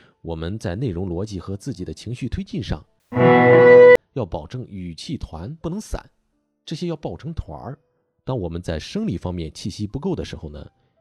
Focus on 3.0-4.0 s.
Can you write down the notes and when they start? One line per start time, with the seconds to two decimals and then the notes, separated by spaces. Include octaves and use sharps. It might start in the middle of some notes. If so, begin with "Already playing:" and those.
3.14 B2 E3
3.57 B4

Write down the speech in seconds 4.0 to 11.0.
要保证语气团不能散，这些要抱成团儿。当我们在生理方面气息不够的时候呢，